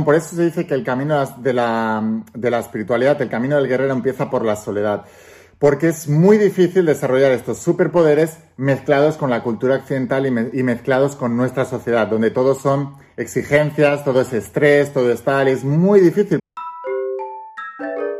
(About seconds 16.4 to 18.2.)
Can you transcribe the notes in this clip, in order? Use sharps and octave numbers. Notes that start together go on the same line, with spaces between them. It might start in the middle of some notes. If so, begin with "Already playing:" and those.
B5 E6
G4 C5
A5
E6 G#6 A#6
D4 B4 C#5 E5 A6
G#4 A#4 D5